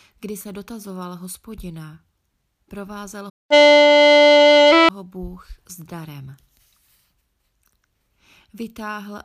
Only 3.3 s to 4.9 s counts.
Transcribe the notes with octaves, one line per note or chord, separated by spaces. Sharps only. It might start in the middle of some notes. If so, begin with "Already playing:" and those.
D4
E4